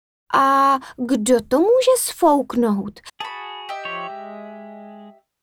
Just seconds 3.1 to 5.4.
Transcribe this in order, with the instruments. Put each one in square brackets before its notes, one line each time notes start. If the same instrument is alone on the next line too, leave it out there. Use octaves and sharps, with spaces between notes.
[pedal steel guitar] F#4 G#4 [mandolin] A5 B5
[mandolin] G4 D#5 E5
[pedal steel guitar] F3 C#5
G#3